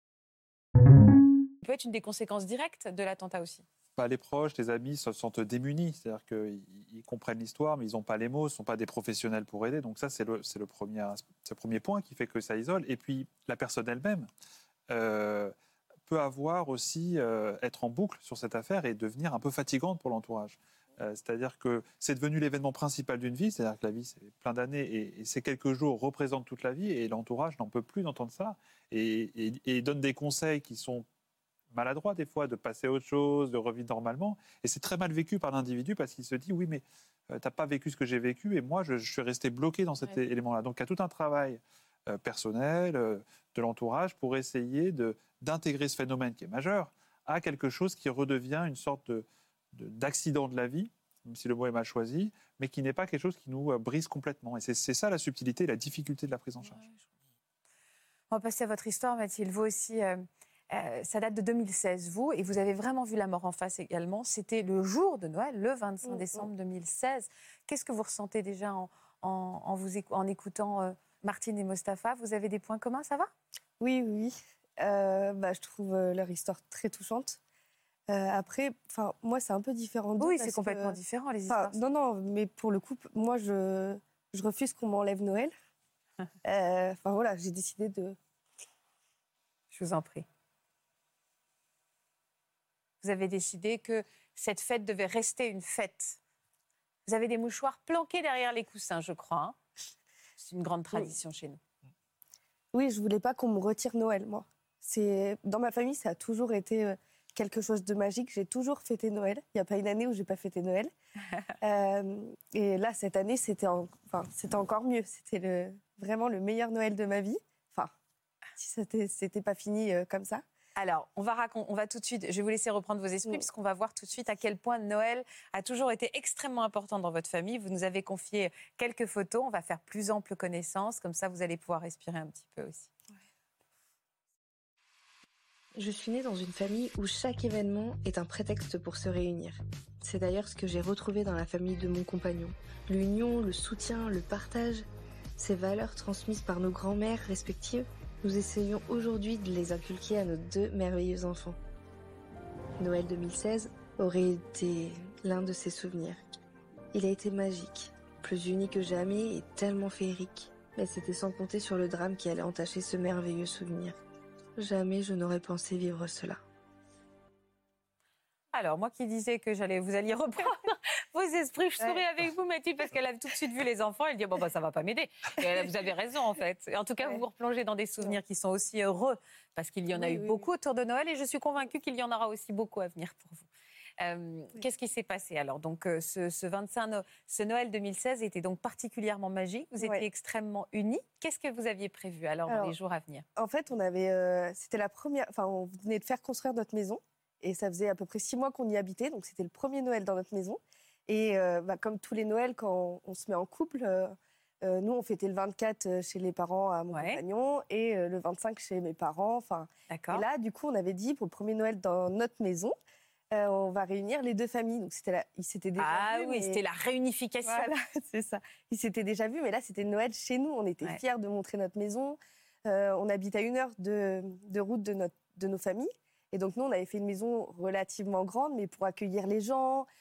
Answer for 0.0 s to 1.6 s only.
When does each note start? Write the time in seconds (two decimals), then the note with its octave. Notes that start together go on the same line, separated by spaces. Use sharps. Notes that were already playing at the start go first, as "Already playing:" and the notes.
0.75 B2
0.86 C#3
0.97 G#2
1.08 C#4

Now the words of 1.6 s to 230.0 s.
peut être une des conséquences directes de l'attentat aussi les proches, les amis se sentent démunis. C'est-à-dire qu'ils comprennent l'histoire, mais ils n'ont pas les mots, ne sont pas des professionnels pour aider. Donc ça, c'est le, premier, premier point qui fait que ça isole. Et puis, la personne elle-même euh, peut avoir aussi, euh, être en boucle sur cette affaire et devenir un peu fatigante pour l'entourage. Euh, c'est-à-dire que c'est devenu l'événement principal d'une vie, c'est-à-dire que la vie, c'est plein d'années, et, ces quelques jours représentent toute la vie, et l'entourage n'en peut plus d'entendre ça, et, et, donne des conseils qui sont maladroit des fois de passer à autre chose, de revivre normalement. Et c'est très mal vécu par l'individu parce qu'il se dit oui, mais euh, tu n'as pas vécu ce que j'ai vécu et moi, je, suis resté bloqué dans cet élément-là. Donc il y a tout un travail euh, personnel euh, de l'entourage pour essayer d'intégrer ce phénomène qui est majeur à quelque chose qui redevient une sorte d'accident de, la vie, même si le mot est mal choisi, mais qui n'est pas quelque chose qui nous brise complètement. Et c'est ça la subtilité et la difficulté de la prise en charge. On va passer à votre histoire, Mathilde. Vous aussi, euh, ça date de 2016, vous, et vous avez vraiment vu la mort en face également. C'était le jour de Noël, le 25 mm, décembre 2016. Mm. Qu'est-ce que vous ressentez déjà en, vous, en écoutant euh, Martine et Mostafa? Vous avez des points communs, ça va? Oui, oui. Euh, bah, je trouve leur histoire très touchante. après, moi, c'est un peu différent. Oui, c'est complètement différent, les histoires. Non, non, mais pour le coup, moi, je, je refuse qu'on m'enlève Noël. Enfin, voilà, j'ai décidé de... Je vous en prie vous avez décidé que cette fête devait rester une fête. Vous avez des mouchoirs planqués derrière les coussins, je crois. Hein. C'est une grande tradition chez nous. Oui, je voulais pas qu'on me retire Noël, moi. C'est dans ma famille, ça a toujours été euh, quelque chose de magique. J'ai toujours fêté Noël. Il n'y a pas une année où j'ai pas fêté Noël. Euh, et là, cette année, c'était enfin, encore mieux. C'était le... vraiment le meilleur Noël de ma vie. Enfin, si c'était, c'était pas fini euh, comme ça. Alors, on va, on va tout de suite, je vais vous laisser reprendre vos esprits, puisqu'on va voir tout de suite à quel point Noël a toujours été extrêmement important dans votre famille. Vous nous avez confié quelques photos, on va faire plus ample connaissance, comme ça vous allez pouvoir respirer un petit peu aussi. Je suis née dans une famille où chaque événement est un prétexte pour se réunir. C'est d'ailleurs ce que j'ai retrouvé dans la famille de mon compagnon. L'union, le soutien, le partage, ces valeurs transmises par nos grands-mères respectives nous essayons aujourd'hui de les inculquer à nos deux merveilleux enfants. Noël 2016 aurait été l'un de ces souvenirs. Il a été magique, plus unique que jamais et tellement féerique. Mais c'était sans compter sur le drame qui allait entacher ce merveilleux souvenir. Jamais je n'aurais pensé vivre cela. Alors, moi qui disais que j'allais, vous alliez reprendre vos esprits, je souris avec vous, Mathilde, parce qu'elle a tout de suite vu les enfants. Elle dit bon bah ça va pas m'aider. Et vous avez raison en fait. En tout cas, vous vous replongez dans des souvenirs qui sont aussi heureux, parce qu'il y en a eu beaucoup autour de Noël, et je suis convaincue qu'il y en aura aussi beaucoup à venir pour vous. Euh, qu'est-ce qui s'est passé alors? Donc, euh, ce, 25 ce Noël 2016 était donc particulièrement magique. Vous étiez extrêmement unis. Qu'est-ce que vous aviez prévu alors, dans les jours à venir? En fait, on avait, euh, c'était la première. Enfin, on venait de faire construire notre maison. Et ça faisait à peu près six mois qu'on y habitait, donc c'était le premier Noël dans notre maison. Et euh, bah, comme tous les Noëls, quand on, se met en couple, euh, euh, nous, on fêtait le 24 chez les parents à mon compagnon et le 25 chez mes parents. Enfin, et là, du coup, on avait dit pour le premier Noël dans notre maison, on va réunir les deux familles. Donc c'était, la... ils s'étaient déjà Ah vus, oui, mais- c'était la réunification. Voilà, c'est ça. Ils s'étaient déjà vus, mais là, c'était Noël chez nous. On était Ouais. fiers de montrer notre maison. On habite à une heure de, de route de, notre, de nos familles. Et donc, nous, on avait fait une maison relativement grande, mais pour accueillir les gens.